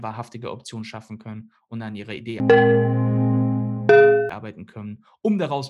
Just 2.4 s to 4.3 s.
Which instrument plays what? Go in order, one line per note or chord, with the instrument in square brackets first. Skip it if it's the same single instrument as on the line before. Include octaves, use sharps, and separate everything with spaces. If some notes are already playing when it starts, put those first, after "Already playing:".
Already playing: [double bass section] A#2 G#3 C4
[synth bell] A#4
G#4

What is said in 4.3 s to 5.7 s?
arbeiten können, um daraus